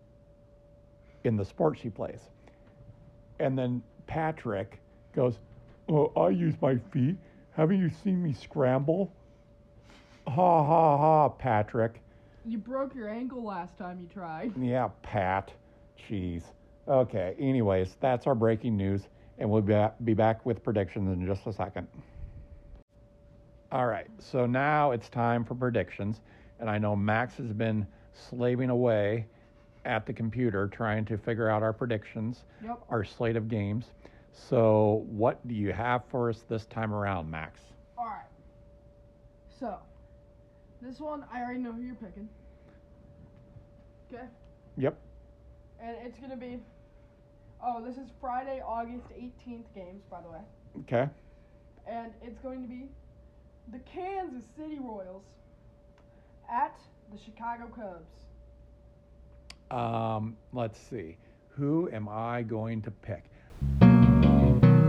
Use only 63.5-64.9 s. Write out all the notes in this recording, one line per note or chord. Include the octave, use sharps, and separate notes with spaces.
C#2
B2 F#3 A#3
C#2
C#2
B2
B2 D#3 F#3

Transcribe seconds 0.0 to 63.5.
in the sport she plays. And then Patrick goes, Oh, I use my feet. Haven't you seen me scramble? Ha ha ha, Patrick. You broke your ankle last time you tried. Yeah, Pat. Jeez. Okay, anyways, that's our breaking news, and we'll be be back with predictions in just a second. All right, so now it's time for predictions, and I know Max has been slaving away at the computer trying to figure out our predictions, Yep. our slate of games. So, what do you have for us this time around, Max? All right. So, this one I already know who you're picking. Okay. Yep. And it's gonna be. Oh, this is Friday, August 18th games, by the way. Okay. And it's going to be the Kansas City Royals at the Chicago Cubs. Um, let's see. Who am I going to pick?